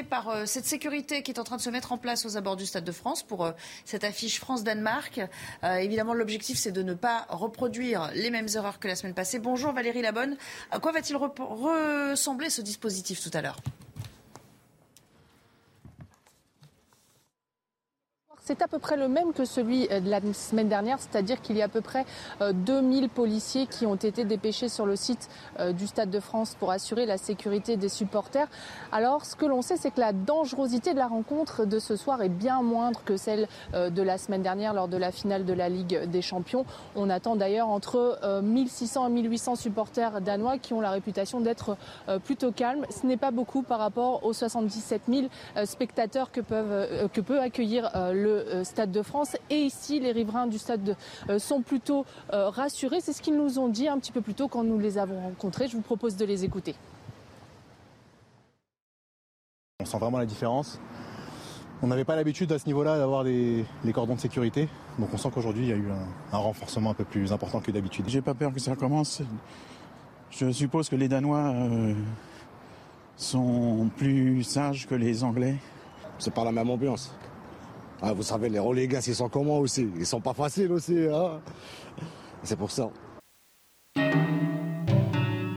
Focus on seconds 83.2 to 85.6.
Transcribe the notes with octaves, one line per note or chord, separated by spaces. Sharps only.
D3 F#3 C#4 D#5 E7
D#3 E3 D4 G4
A2 C3 G3
F#3 D4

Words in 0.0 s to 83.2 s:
par cette sécurité qui est en train de se mettre en place aux abords du Stade de France pour cette affiche France-Danemark. évidemment, l'objectif, c'est de ne pas reproduire les mêmes erreurs que la semaine passée. Bonjour Valérie Labonne. À quoi va-t-il ressembler ce dispositif tout à l'heure? C'est à peu près le même que celui euh, de la semaine dernière, c'est-à-dire qu'il y a à peu près 2000 euh, policiers qui ont été dépêchés sur le site euh, du Stade de France pour assurer la sécurité des supporters. Alors, ce que l'on sait, c'est que la dangerosité de la rencontre de ce soir est bien moindre que celle de la semaine dernière lors de la finale de la Ligue des Champions. On attend d'ailleurs entre 1600 et 1800 supporters danois qui ont la réputation d'être plutôt calmes. Ce n'est pas beaucoup par rapport aux 77 000 spectateurs que, peuvent, que peut accueillir le euh, Stade de France. Et ici, les riverains du stade euh, sont plutôt euh, rassurés. C'est ce qu'ils nous ont dit un petit peu plus tôt quand nous les avons rencontrés. Je vous propose de les écouter. On sent vraiment la différence. On n'avait pas l'habitude à ce niveau-là d'avoir les, cordons de sécurité. Donc on sent qu'aujourd'hui, il y a eu un, renforcement un peu plus important que d'habitude. J'ai pas peur que ça commence. Je suppose que les Danois sont plus sages que les Anglais. C'est pas la même ambiance. Ah, vous savez, les relégats, ils sont comment aussi Ils sont pas faciles aussi. Hein C'est pour ça.